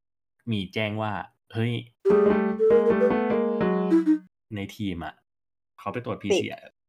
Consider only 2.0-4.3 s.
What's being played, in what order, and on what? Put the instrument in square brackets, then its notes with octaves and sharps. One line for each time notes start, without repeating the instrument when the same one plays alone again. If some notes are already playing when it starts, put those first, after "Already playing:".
[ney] G4
[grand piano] G3 A3 [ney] G#4
[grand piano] G#3
G3 A3
[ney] A4
[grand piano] G#3 A#3 [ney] A#4
[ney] A#4
[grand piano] G3 A3
[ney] B4
[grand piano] A3 B3
G#3 A#3
F#3 G#3
[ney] E4
D#4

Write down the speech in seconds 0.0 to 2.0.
มีแจ้งว่าเฮ้ย